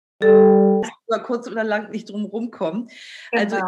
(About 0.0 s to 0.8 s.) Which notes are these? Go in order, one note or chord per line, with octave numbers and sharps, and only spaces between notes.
G3 A4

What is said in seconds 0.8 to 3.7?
äh, über kurz oder lang nicht drum rumkommen. Also genau.